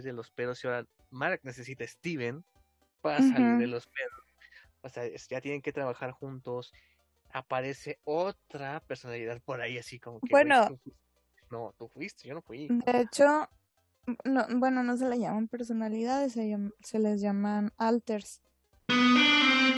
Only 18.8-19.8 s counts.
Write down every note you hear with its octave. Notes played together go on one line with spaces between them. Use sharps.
B3
D4
C4